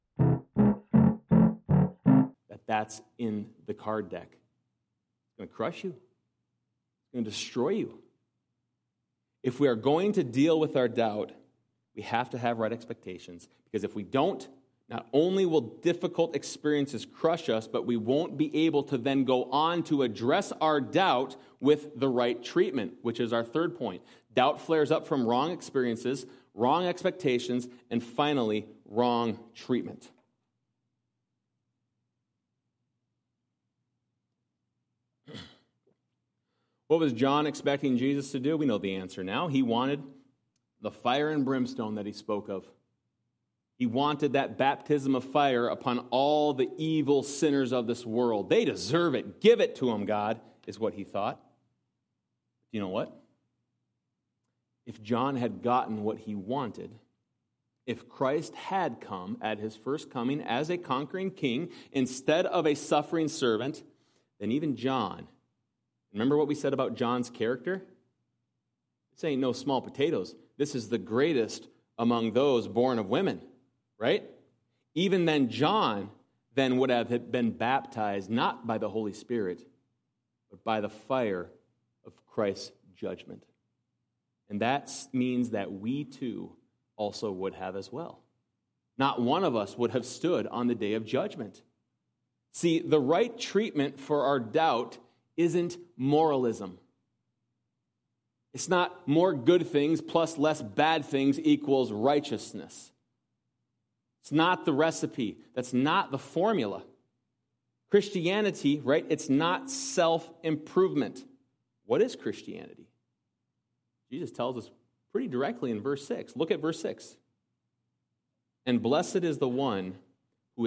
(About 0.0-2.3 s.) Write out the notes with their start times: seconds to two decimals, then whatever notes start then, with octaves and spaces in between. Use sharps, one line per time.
0.19 E2 C3 E3
0.56 C2 B2 G#3
0.94 F2 C#3 F#3 A3
1.31 D#2 C#3 F3 A3
1.69 F#2 D3 F#3
2.06 C3 D#3 G#3 C4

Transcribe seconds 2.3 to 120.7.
that that's in the card deck? It's going to crush you, going to destroy you. If we are going to deal with our doubt, we have to have right expectations. Because if we don't, not only will difficult experiences crush us, but we won't be able to then go on to address our doubt with the right treatment, which is our third point. Doubt flares up from wrong experiences, wrong expectations, and finally, wrong treatment. What was John expecting Jesus to do? We know the answer now. He wanted the fire and brimstone that he spoke of. He wanted that baptism of fire upon all the evil sinners of this world. They deserve it. Give it to them, God, is what he thought. You know what? If John had gotten what he wanted, if Christ had come at his first coming as a conquering king instead of a suffering servant, then even John, remember what we said about John's character? This ain't no small potatoes. This is the greatest among those born of women right? Even then, John then would have been baptized not by the Holy Spirit, but by the fire of Christ's judgment. And that means that we too also would have as well. Not one of us would have stood on the day of judgment. See, the right treatment for our doubt isn't moralism. It's not more good things plus less bad things equals righteousness. It's not the recipe, that's not the formula. Christianity, right? It's not self improvement. What is Christianity? Jesus tells us pretty directly in verse 6. Look at verse 6. And blessed is the one who